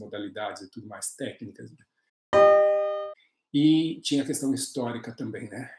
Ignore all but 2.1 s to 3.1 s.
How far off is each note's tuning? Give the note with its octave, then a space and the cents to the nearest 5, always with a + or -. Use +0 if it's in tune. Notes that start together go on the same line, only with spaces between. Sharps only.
G4 +15 D#5 -35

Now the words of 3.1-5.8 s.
E tinha a questão histórica também, né?